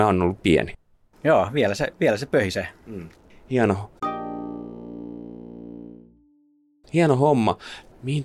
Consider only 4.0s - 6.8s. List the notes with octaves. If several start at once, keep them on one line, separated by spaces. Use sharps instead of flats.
A#1 D4 G4 D#5 G5 D#6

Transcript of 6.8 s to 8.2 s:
hieno homma. Mihin